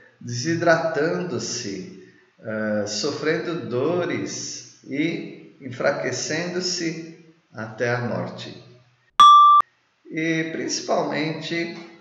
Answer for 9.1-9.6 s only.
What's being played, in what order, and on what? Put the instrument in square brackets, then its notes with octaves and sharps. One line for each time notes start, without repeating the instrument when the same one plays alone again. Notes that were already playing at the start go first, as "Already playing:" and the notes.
[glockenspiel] D6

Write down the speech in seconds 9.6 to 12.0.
E principalmente